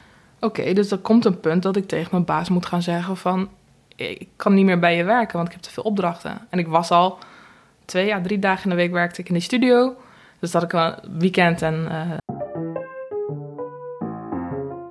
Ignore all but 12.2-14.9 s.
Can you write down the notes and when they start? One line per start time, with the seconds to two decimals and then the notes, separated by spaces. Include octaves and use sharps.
12.29 C#2
12.40 D5
12.55 E3
12.76 C5
13.11 G#4
13.29 D3
13.58 B4
14.01 A1
14.32 F2
14.50 C#3
14.70 F4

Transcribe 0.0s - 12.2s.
Oké, dus er komt een punt dat ik tegen mijn baas moet gaan zeggen van... Ik kan niet meer bij je werken, want ik heb te veel opdrachten. En ik was al twee, ja, drie dagen in de week werkte ik in de studio. Dus dat ik een weekend en eh,